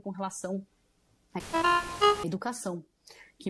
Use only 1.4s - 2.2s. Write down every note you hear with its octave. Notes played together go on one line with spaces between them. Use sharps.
E4
F4
G#4